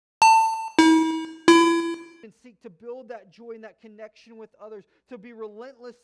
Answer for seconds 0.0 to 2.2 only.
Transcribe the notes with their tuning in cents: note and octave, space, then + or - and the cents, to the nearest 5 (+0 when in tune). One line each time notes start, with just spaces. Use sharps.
A5 +25
E4 -45
E4 +30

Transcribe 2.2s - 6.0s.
and seek to build that joy and that connection with others, to be relentless